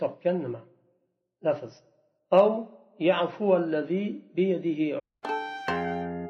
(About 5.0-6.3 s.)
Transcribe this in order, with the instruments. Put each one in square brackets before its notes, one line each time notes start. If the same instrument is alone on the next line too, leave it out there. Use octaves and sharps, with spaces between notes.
[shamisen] D4 A4 [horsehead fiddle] G5
[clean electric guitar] F2 [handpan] G#4 F5 [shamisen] C5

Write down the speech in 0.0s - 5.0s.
تبكن لفظ أو يعفو الذي بيده